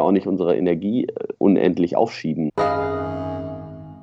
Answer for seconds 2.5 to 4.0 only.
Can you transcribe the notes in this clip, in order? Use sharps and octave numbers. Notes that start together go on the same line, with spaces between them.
G#1 F#2 G#4 B4 D#5 F5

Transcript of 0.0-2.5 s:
auch nicht unsere Energie äh, unendlich aufschieben.